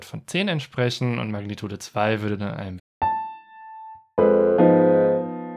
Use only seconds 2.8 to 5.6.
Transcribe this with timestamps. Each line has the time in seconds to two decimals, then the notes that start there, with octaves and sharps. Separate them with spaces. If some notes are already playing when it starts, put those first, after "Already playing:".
3.02 A5
4.18 F2 G#3 B4
4.58 G#2 F3 B3 D#4